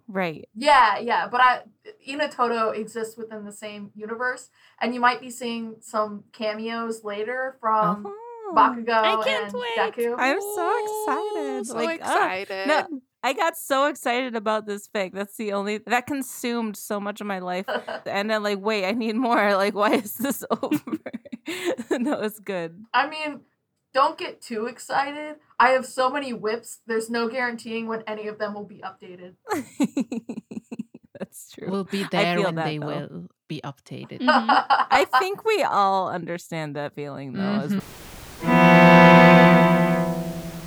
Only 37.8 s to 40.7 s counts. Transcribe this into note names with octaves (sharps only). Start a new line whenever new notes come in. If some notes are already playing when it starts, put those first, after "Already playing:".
E3 F3 B3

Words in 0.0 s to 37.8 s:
Right. Yeah, yeah, but I Inatoto exists within the same universe, and you might be seeing some cameos later from Oh. Bakugo I can't and wait. Deku. I'm so excited. So Like, excited. no, I got so excited about this fic. That's the only that consumed so much of my life. And then like, wait, I need more. Like, why is this over? no, it's good. I mean, don't get too excited. I have so many WIPs. There's no guaranteeing when any of them will be updated. That's true. We'll be there when that, they though. will be updated. Mhm. I think we all understand that feeling though, as Mhm.